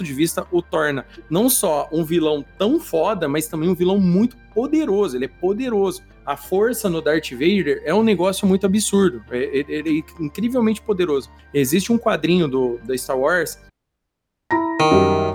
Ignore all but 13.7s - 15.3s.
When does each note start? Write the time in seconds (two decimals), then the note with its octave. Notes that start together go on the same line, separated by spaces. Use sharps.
14.51 E4 A#5 A#6
14.80 D#3
14.91 F#2 G3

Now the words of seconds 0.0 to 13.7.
de vista, o torna não só um vilão tão foda, mas também um vilão muito poderoso. Ele é poderoso. A força no Darth Vader é um negócio muito absurdo. É- Ele ele é incrivelmente poderoso. Existe um quadrinho do, da Star Wars.